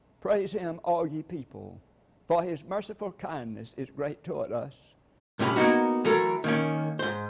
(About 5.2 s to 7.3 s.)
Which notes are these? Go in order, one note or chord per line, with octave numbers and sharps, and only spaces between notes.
G2 C3 C#4 G4 B4 B5
A#3 B3 D4 D#4 F#4
E3 F#3 A3 A4 A#4
D#3 A#3 C#4
G#2 C5